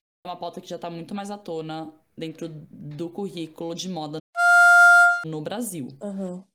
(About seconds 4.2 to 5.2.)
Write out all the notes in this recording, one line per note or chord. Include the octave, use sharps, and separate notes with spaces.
F5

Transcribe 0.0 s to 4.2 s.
é uma pauta que já tá muito mais à tona dentro do currículo de moda